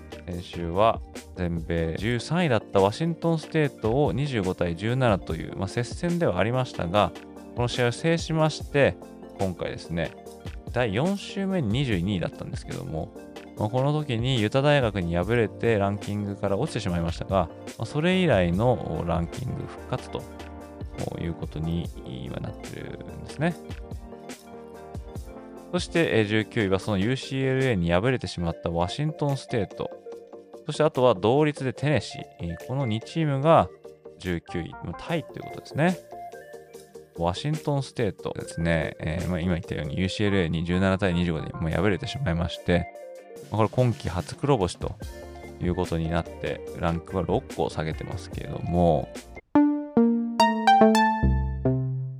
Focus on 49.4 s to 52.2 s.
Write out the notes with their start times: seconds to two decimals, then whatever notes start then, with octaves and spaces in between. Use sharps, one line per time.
49.55 D4
49.97 A#3
50.40 A3 A#5
50.67 G5
50.81 A3
50.95 A5
51.23 C2
51.65 C3